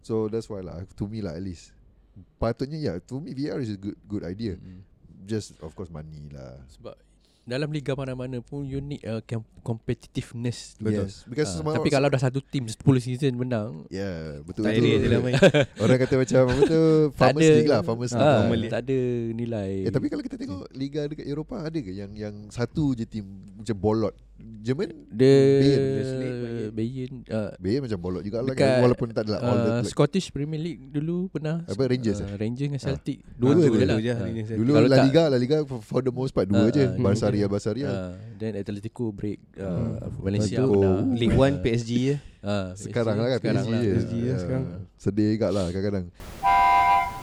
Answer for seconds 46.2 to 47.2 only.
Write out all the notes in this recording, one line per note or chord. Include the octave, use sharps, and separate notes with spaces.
F5 G5 B5